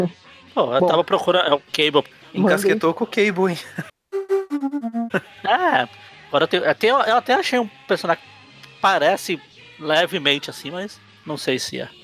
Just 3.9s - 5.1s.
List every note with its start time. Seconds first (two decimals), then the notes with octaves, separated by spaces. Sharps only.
4.13 G4
4.30 G4
4.51 D4
4.61 C#4
4.72 D4
4.82 A#3
4.93 A#3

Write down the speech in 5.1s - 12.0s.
é. Agora eu, tenho, até, eu até achei um personagem que parece levemente assim, mas não sei se é.